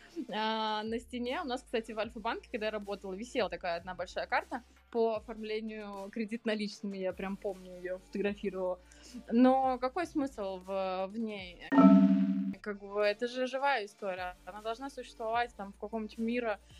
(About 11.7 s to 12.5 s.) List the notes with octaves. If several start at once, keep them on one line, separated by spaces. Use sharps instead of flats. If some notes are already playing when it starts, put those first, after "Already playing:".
F#3 G3 C4 C#4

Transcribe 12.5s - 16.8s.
Как бы это же живая история. Она должна существовать там в каком-нибудь мире